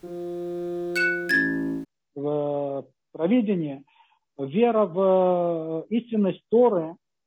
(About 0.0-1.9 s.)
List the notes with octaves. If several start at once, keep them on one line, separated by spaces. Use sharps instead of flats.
F3
F#6 C#7 E7
A1 G#6 A6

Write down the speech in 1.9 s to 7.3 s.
в провидение, вера в э, истинность Торы,